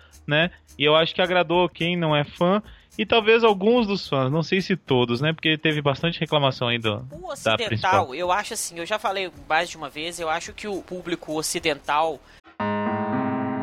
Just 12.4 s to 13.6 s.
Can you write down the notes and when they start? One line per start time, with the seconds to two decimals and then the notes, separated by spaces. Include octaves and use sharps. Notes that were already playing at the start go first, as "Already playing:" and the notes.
12.60 G#2
12.86 A2
13.12 C3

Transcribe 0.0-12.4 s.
né? E eu acho que agradou quem não é fã e talvez alguns dos fãs, não sei se todos, né? Porque teve bastante reclamação aí do, O da principal. ocidental, eu acho assim, eu já falei mais de uma vez, eu acho que o público ocidental